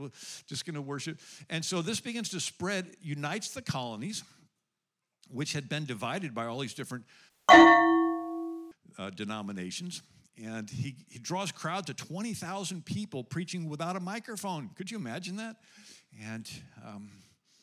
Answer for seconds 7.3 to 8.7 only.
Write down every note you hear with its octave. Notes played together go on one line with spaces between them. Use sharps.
E4 F5 F#5 C#6